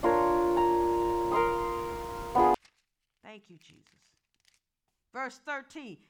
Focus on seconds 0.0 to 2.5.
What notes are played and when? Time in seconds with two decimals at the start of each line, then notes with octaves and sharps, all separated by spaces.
0.03 D4 F4 A#4 C#5
0.57 A#5
1.32 A#4 F5 C6 D#6
2.35 B3 D4 F4 G#4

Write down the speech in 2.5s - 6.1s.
Thank you, Jesus. Verse 13.